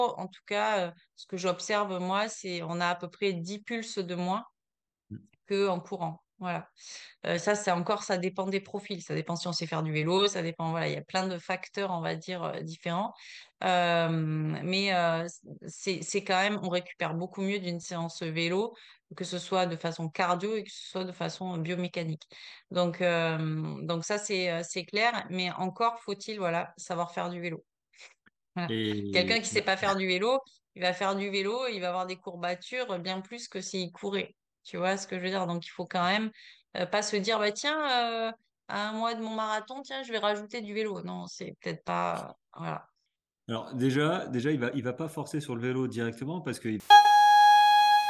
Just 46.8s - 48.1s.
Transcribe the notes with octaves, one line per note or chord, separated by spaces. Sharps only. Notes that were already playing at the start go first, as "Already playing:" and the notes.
G#5
G#5